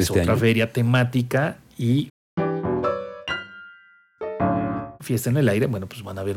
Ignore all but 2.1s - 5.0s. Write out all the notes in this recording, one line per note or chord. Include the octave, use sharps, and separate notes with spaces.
E3 D4 G4 D5
E2 G2 B2
B4 C#5 D5 E6
F6 G6 B6 F7
A4 D#5
B1 F#2 A2 D3